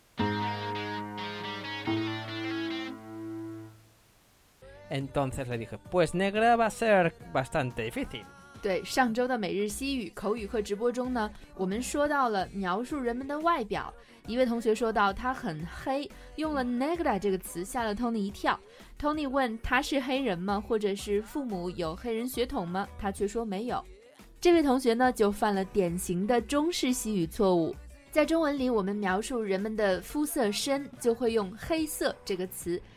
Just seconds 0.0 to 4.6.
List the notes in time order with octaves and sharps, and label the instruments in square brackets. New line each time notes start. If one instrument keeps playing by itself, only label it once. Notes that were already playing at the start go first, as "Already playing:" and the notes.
[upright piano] G#2 [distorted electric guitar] C4
[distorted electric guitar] B3
A#3
G#3
F#3
F3
G3
C#4
[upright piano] A2 [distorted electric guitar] D#4
[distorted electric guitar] D#4
D4
D4
C4
C#4
C4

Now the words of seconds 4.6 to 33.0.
Entonces le dije, pues negra va a ser bastante difícil. 对，上周的每日西语口语课直播中呢，我们说到了描述人们的外表。一位同学说到他很黑，用了 negra 这个词，吓了 Tony 一跳。Tony 问他是黑人吗？或者是父母有黑人血统吗？他却说没有。这位同学呢，就犯了典型的中式西语错误。在中文里，我们描述人们的肤色深，就会用黑色这个词。